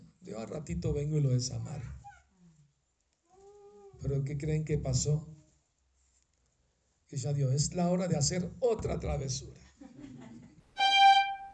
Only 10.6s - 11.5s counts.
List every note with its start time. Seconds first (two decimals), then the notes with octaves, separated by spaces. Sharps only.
10.79 G5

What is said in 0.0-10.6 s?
Yo al ratito vengo y lo desamarro. Pero ¿qué creen que pasó? Que ya Dios, es la hora de hacer otra travesura.